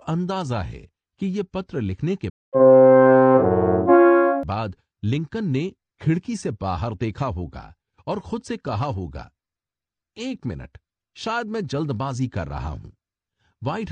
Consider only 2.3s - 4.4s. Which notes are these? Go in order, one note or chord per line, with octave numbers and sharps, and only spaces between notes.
C3 C5
F#2 A2
C#4 F4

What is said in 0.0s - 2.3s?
अंदाज़ा है कि यह पत्र लिखने के